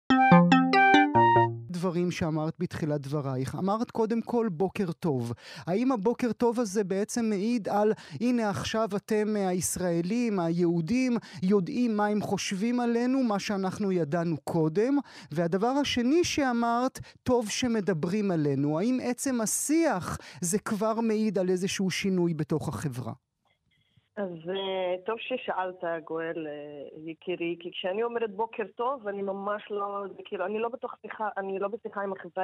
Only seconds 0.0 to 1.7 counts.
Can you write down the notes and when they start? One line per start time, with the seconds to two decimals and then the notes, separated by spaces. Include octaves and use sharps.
0.10 C4
0.17 G5
0.32 F3
0.52 C4
0.73 G4 G5
0.94 D4
1.14 A#2 A#5
1.36 A#2